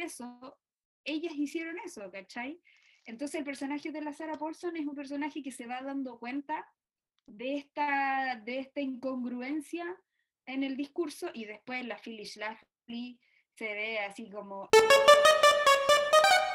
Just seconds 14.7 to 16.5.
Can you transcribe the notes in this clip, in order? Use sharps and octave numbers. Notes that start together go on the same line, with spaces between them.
A4
C#5
D5
D#5
D5
C#5
D5
D#5
G5
F#5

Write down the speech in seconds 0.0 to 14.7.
eso, ellas hicieron eso, ¿cachai? Entonces el personaje de la Sarah Paulson es un personaje que se va dando cuenta de esta, de esta incongruencia en el discurso, y después la Phyllis Schlafly se ve así como